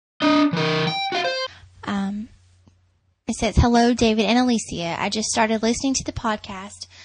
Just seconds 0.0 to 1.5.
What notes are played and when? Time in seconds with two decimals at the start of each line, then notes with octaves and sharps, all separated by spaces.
0.22 D4 D#5
0.53 E3 A#4
0.87 G5
1.12 F#4 F5
1.24 C5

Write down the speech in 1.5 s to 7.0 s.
Um, it says, Hello, David and Alicia. I just started listening to the podcast.